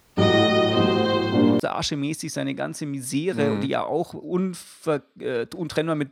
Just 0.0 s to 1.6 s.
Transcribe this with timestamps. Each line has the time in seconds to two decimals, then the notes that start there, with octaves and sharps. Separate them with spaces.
0.17 A1 A2 F#3 D#5
0.75 A1 A2 F#3 C5
1.32 A#2 G3 A#3 D4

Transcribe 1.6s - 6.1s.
der Asche mäßig seine ganze Misere, mhm. die ja auch äh, untrennbar mit